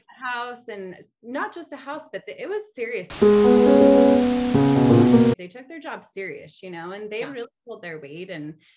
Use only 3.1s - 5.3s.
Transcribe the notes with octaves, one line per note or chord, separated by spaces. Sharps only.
G#3
B3
B3
C#4
C#4
B3
C#3
B2
A#2
B2
A#3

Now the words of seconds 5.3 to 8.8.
They took their job serious you know and they yeah. really pulled their weight and